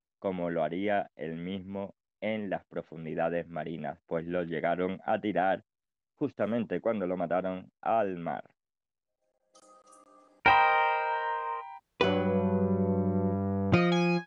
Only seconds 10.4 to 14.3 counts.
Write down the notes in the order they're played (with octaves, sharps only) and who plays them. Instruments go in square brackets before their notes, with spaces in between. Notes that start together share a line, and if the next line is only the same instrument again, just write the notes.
[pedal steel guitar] A#4 C5 D#5 [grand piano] G5 A#5 B5
[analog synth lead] G2 [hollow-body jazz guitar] F#3 B4
[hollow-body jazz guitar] F3 [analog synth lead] D#5
[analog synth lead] G#5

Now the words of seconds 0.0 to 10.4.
como lo haría él mismo en las profundidades marinas, pues lo llegaron a tirar justamente cuando lo mataron al mar.